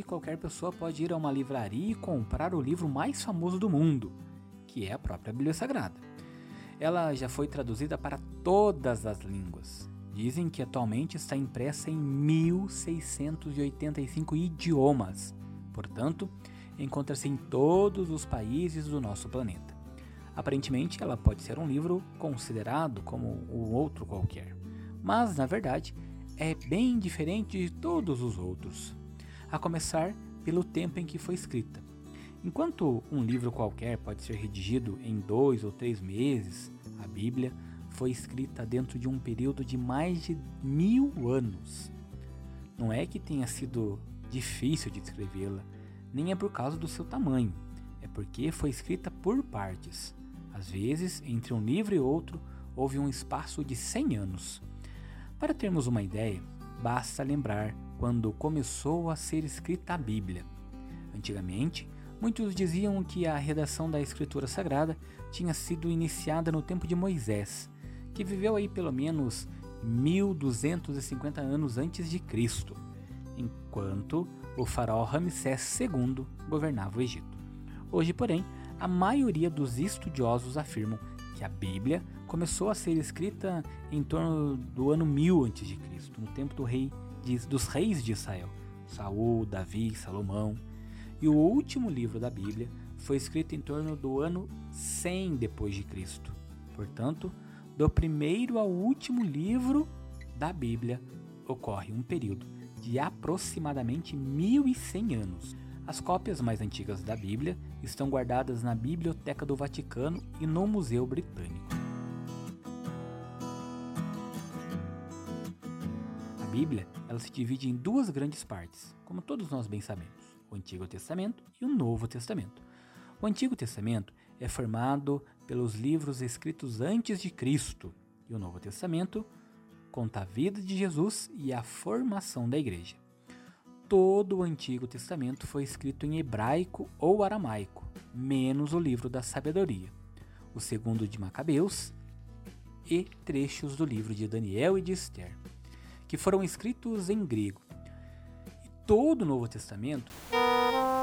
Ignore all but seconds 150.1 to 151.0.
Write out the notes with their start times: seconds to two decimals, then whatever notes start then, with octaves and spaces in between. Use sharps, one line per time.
150.33 B3 A#4
150.72 C4